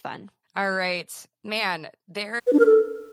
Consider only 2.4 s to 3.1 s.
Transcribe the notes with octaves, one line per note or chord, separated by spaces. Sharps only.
B4
D4
A#4
A4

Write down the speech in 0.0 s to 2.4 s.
fun. All right. Man, there